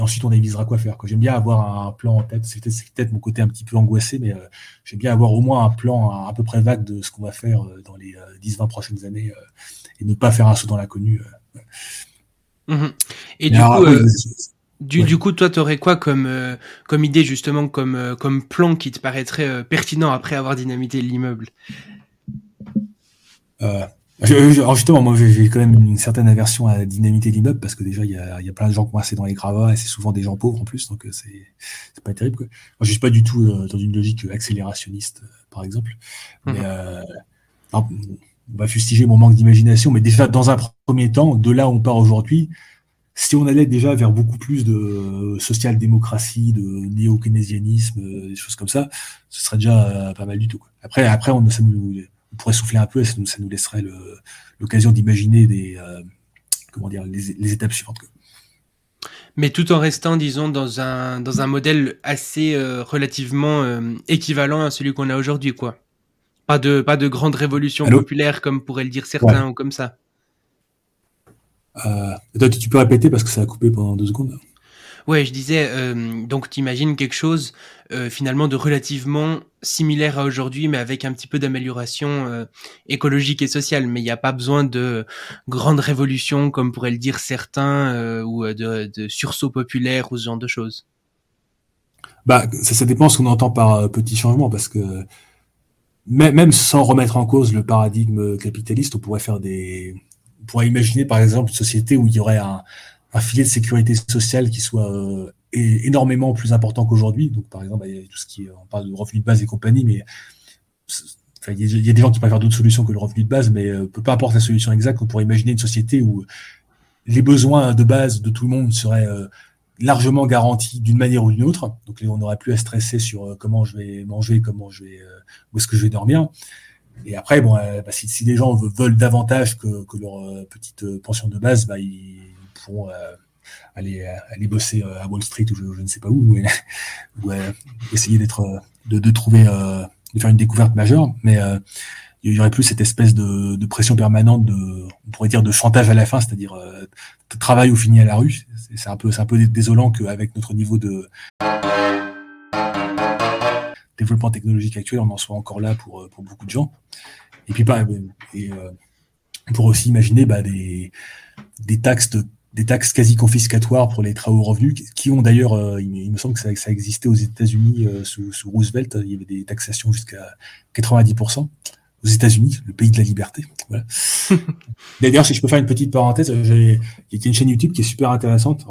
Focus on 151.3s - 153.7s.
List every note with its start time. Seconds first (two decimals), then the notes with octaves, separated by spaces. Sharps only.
151.40 G#2
151.63 G2
152.53 G#2
152.74 G2
152.98 G#2
153.20 A2
153.41 A#2